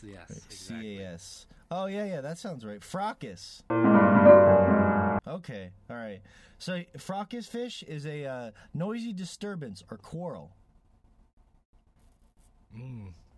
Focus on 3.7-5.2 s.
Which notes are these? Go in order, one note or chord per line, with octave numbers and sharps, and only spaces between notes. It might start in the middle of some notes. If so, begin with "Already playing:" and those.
Already playing: A#2 E4 A4 C5
G#2
G2
G2
G2 F#4 A4 D5
F#2
G#2